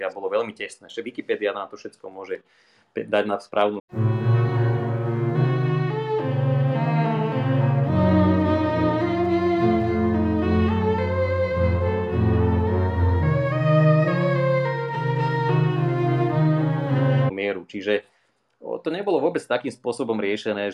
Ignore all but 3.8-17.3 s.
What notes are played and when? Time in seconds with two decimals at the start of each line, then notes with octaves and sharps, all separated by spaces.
3.94 A2 C3 F#4
4.22 A#2 C#3
4.50 A#2 C#3
4.79 A#2 C#3
5.07 F4
5.34 C3 D#3 F#4
5.90 A4
6.19 A#2 C#3 C4
6.75 C3 D#3 A#3
7.04 A3
7.31 A#2 C#3 C4
7.61 A#3
7.88 F#2 A#2 D#4
8.44 F#2 A#2 D#4
8.72 F2
9.01 F#2 F4
9.28 F4
9.57 F2 A2
9.85 F2 A2 F4
10.14 D#4
10.41 F2 A2 F#4
10.69 F#2 A4
10.98 F#2 C5
11.54 F2 A2
11.82 F#2 A4
12.10 F2 A2 F#4
12.39 A4
12.66 F#2 A#4
12.94 F2 A2
13.23 C3 D#3 C#5
13.51 C3 D#3 D#5
14.07 C#3 F3 C#5
14.35 C5
14.65 A#4
14.92 C3 D#3 A#4
15.20 A#4
15.48 C3 D#3 F#4
15.76 C3 D#3 F4
16.05 C3 D#3
16.33 C3 D#3 D#4
16.61 C#4
16.89 A#2 C#3 C4